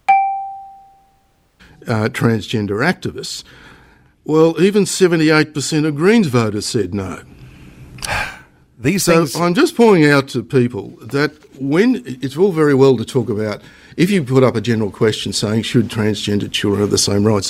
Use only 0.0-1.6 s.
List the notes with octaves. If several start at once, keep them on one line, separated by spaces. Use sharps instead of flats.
G5